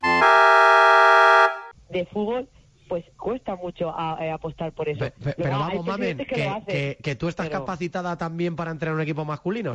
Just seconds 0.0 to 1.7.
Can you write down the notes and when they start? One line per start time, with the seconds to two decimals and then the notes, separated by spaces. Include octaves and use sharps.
0.03 F2 A5 C6
0.21 G4 A#4 E5 G#5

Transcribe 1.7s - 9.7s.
de fútbol, pues cuesta mucho a- eh, apostar por eso. Pe- Luego, Pero vamos, Mamen, que, que- que tú estás pero- capacitada también para entrenar un equipo masculino.